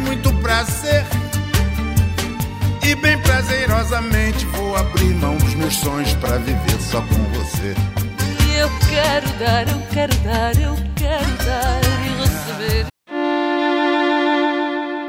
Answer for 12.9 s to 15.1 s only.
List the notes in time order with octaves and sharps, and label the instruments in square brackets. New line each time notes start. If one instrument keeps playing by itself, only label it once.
[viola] D4 F4